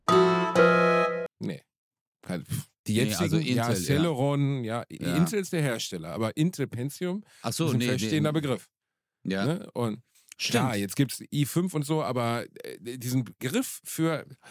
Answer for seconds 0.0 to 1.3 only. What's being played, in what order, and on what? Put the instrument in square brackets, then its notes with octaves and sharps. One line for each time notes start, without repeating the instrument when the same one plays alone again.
[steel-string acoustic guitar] F3 F#4 [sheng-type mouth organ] E4 A4 [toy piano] D#6
[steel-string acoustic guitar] F3 [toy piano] B4 C5 [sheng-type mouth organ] D#5 E5 G#5